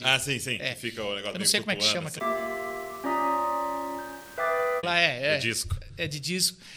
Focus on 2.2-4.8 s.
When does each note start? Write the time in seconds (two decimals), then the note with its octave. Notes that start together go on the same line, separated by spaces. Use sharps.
2.21 A#3 F4 G4 E5 D6
3.04 C#4 F4 D5 A#5 D#6 B6
3.99 G6
4.38 B4 E5 G5 D6 D#6 A6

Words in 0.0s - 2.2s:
Ah, sim, sim. É. Que fica o negócio Eu não sei como é que chama assim.